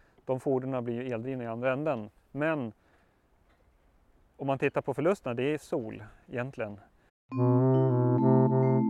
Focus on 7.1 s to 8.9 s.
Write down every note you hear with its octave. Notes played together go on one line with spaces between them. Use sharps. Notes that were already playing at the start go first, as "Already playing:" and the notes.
B2 C4
C3
E4
B2
C3 A3
C3
A3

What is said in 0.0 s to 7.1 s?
de fordonen blir ju eldrivna i andra änden. Men om man tittar på förlusterna, det är sol egentligen.